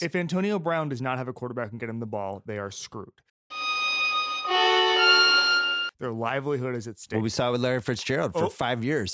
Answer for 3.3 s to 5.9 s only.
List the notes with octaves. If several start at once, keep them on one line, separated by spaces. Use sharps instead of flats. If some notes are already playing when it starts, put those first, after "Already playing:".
D#6
F#4 A4
F6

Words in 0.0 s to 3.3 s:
If Antonio Brown does not have a quarterback and get him the ball, they are screwed.